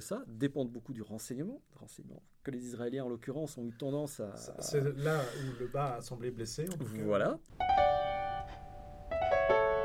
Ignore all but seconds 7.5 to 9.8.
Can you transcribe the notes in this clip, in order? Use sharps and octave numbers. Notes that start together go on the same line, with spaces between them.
F#5
G5
D5 F#5
E5
F#5
C#5 E5
A4 C#5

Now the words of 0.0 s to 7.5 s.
ça, dépendent beaucoup du renseignement, renseignement que les Israéliens en l'occurrence ont eu tendance à... C'est là où le bas a semblé blessé. En tout cas. Voilà,